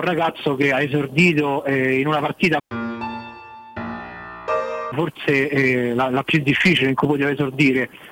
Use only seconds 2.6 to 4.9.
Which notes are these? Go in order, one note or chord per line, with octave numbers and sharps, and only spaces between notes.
A#2
A5
A#1
A#4 C5 D#5 A5 D6